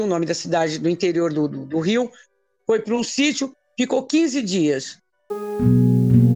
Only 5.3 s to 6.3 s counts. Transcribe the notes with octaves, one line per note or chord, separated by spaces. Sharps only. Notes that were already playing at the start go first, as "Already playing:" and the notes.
Already playing: G#4
B2 F#3 B3
B2 A#3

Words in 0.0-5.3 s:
o nome da cidade do interior do, do, do Rio. Foi para um sítio, ficou 15 dias.